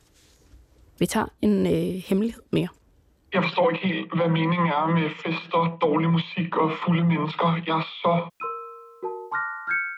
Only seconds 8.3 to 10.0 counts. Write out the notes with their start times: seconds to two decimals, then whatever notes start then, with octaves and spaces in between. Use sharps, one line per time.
8.40 A#4 C6 E6 D#7
9.03 F#4 A#4 A5
9.31 A5 C6 D6 F6 F#6 A#6
9.67 F6 G6 G#6 C#7